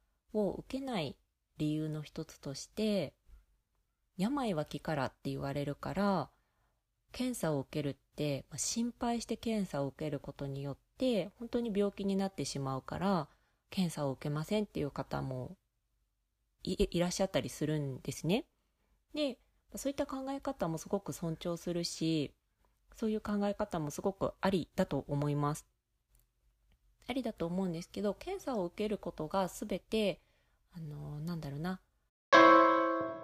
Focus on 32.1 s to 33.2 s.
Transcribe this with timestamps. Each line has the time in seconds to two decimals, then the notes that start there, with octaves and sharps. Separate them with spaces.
32.33 E4 C5 C#5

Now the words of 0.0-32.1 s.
を受けない理由の一つとして病は気からって言われるから検査を受けるって心配して検査を受けることによって本当に病気になってしまうから検査を受けませんっていう方もいらっしゃったりするんですね。でそういった考え方もすごく尊重するし、そういう考え方もすごくありだと思います。ありだと思うんですけど、検査を受けることが全て、あの、なんだろうな、